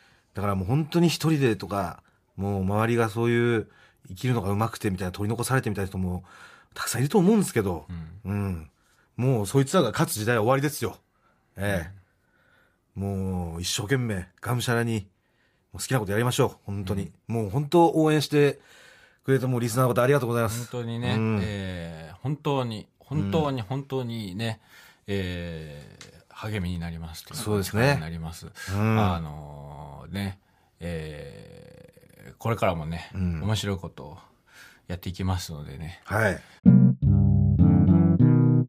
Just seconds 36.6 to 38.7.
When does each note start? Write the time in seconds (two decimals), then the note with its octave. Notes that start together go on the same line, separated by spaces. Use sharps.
36.66 C3 F#3 G3 A#3
37.02 C#2 G2
37.59 F2 G#2 D3
37.87 F#2 E3
38.19 B2 D#3